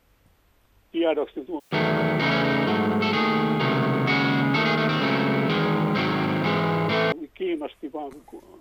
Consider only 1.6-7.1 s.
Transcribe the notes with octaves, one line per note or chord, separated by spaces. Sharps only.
E2 D#3 F#3 A3
E2 C#3 E3 A3 D#4
C#4
D#4
G#2 F#3 A3
A4
D#2 D#3 A3 G#4
C#2 C3 D#3 F#3 A3
D#2 C#3 G#3 F#4
D#2 D#3 A3 A4
G#4
A3
C4
C#2 C#3 F#3 A3
E2 D#3 G#3
G#2 D#3 F#3 C4
G#2 E3 G#3
A2 E3 A3 C4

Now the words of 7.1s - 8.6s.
kiinnosti vaan.